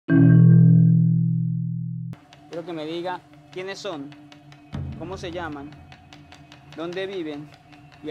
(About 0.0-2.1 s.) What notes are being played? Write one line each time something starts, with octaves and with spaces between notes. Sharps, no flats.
B2 E3 C#4 E4